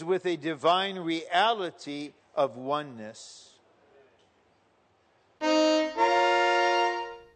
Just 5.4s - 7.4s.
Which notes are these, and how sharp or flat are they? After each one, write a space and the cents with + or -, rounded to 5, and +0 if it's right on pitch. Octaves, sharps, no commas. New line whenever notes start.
C4 +5 D#4 +5
F4 +15 A#4 +0 C#5 +0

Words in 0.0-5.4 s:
with a divine reality of oneness.